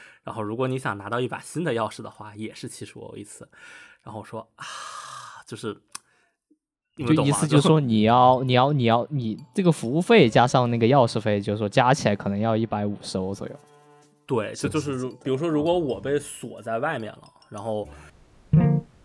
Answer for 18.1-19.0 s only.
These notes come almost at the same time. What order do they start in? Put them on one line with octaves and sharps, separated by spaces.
D#3 F3 A#3 D3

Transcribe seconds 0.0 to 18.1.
然后如果你想拿到一把新的钥匙的话，也是七十五欧一次。然后说啊，就是，就意思就是说你要你要你要你这个服务费加上那个钥匙费，就是说加起来可能要一百五十欧左右。对，这就是如比如说，如果我被锁在外面了，然后，